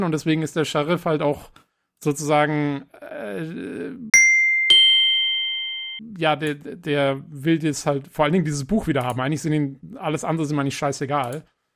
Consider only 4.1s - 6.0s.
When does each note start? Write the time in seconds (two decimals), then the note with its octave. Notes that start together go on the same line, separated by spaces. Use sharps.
4.14 C7
4.70 G7